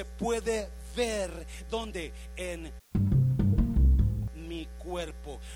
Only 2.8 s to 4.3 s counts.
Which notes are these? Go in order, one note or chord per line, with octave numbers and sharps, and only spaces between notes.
G2
C3
G2
A#3
C2
G#2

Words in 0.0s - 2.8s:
puede ver donde en